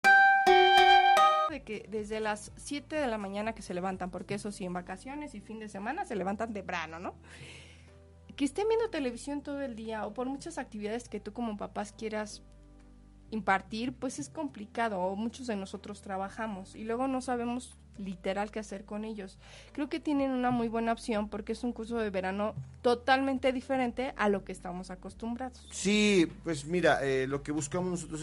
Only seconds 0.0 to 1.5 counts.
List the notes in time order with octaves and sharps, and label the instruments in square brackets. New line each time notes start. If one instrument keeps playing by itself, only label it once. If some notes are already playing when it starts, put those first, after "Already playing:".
[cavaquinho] G5
[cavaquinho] F#4 [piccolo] G5
[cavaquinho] F#4
D#5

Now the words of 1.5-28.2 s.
de que desde las 7 de la mañana que se levantan, porque eso sí, en vacaciones y fin de semana se levantan temprano, ¿no? Que estén viendo televisión todo el día o por muchas actividades que tú como papás quieras impartir, pues es complicado, o muchos de nosotros trabajamos y luego no sabemos literal qué hacer con ellos. Creo que tienen una muy buena opción porque es un curso de verano totalmente diferente a lo que estamos acostumbrados. Sí, pues mira, eh, lo que buscamos nosotros